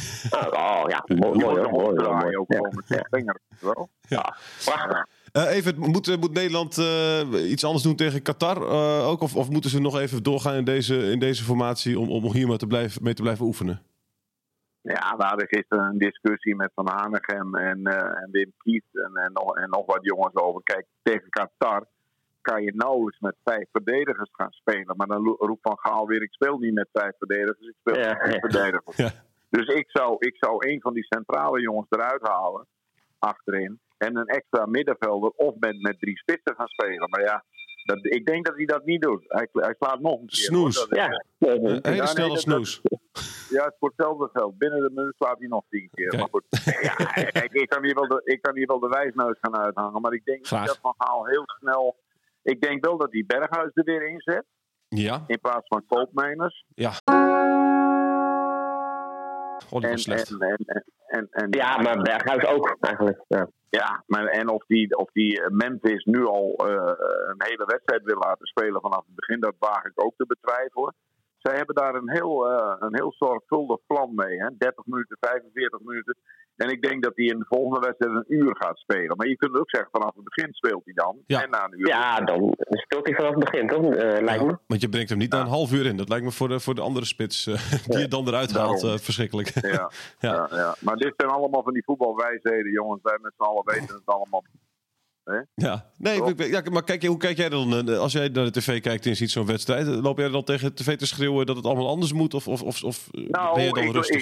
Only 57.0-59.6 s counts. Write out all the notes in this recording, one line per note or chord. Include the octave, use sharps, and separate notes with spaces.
C#4 F#4